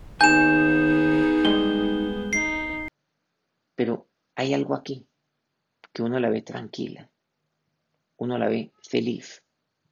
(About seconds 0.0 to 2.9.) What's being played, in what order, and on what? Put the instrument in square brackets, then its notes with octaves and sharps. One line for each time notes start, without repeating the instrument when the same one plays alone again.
[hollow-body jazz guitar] D#2 G#5 [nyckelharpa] B3 G#4 [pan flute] D#4 [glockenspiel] G6 E7
[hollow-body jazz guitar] G3 G#3 [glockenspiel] G7
[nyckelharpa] D#4 [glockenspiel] C7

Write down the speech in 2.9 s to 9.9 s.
Pero hay algo aquí, que uno la ve tranquila, uno la ve feliz.